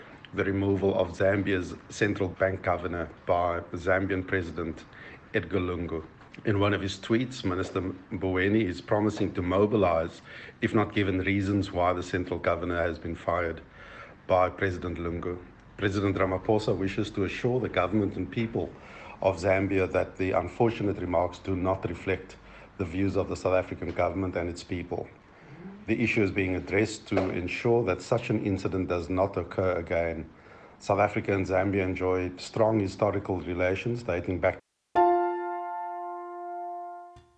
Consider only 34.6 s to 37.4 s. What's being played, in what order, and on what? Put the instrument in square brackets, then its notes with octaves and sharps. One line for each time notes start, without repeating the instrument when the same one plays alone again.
[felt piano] F4 F5 A5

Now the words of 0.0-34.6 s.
the removal of Zambia's central bank governor by Zambian President Edgar Lungu. In one of his tweets, Minister Mboweni is promising to mobilize if not given reasons why the central governor has been fired by President Lungu. President Ramaphosa wishes to assure the government and people of Zambia that the unfortunate remarks do not reflect the views of the South African government and its people. The issue is being addressed to ensure that such an incident does not occur again. South Africa and Zambia enjoy strong historical relations dating back